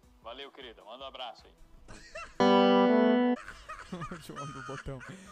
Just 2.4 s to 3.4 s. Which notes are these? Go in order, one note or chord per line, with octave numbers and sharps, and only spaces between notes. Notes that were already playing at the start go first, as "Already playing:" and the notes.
Already playing: G3 B3
A3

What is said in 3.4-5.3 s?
João do Botão.